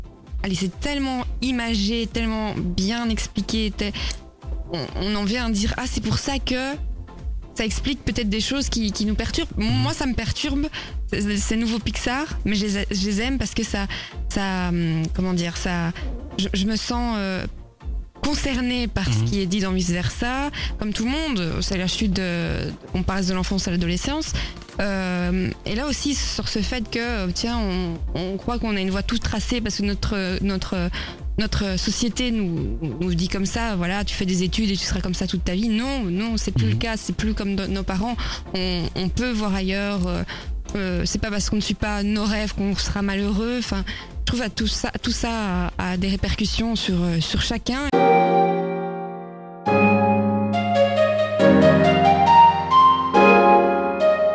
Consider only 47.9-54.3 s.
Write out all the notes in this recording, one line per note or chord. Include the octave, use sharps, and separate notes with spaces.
F3 A#3 C#4 G4 G5
G#2 G3 C#4 G#4 G#5
F5
C#5
D#5
D#5
F2 D#3 G3 C#5
D#5
F5
G5
A#5
C6
G3 A#3 C#4 F4 G#4 G#5
D#5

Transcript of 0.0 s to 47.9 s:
Allez, c'est tellement imagé, tellement bien expliqué, on en vient à dire ah c'est pour ça que ça explique peut-être des choses qui, qui nous perturbent. Moi, ça me perturbe ces ces nouveaux Pixar, mais je les, je les aime parce que ça, ça, hum, comment dire, ça, je, je me sens euh, concernée par ce Mhm. qui est dit dans Vice Versa. Comme tout le monde, c'est la chute de, on passe de l'enfance à l'adolescence. Euh, et là aussi sur ce fait que euh, tiens, on, on croit qu'on a une voie toute tracée parce que notre notre notre société nous, nous dit comme ça, voilà, tu fais des études et tu seras comme ça toute ta vie. Non, non, c'est plus Mhm. le cas. C'est plus comme nos parents. On, on peut voir ailleurs. Euh, c'est pas parce qu'on ne suit pas nos rêves qu'on sera malheureux. Enfin, je trouve à tout ça, tout ça a, a des répercussions sur euh, sur chacun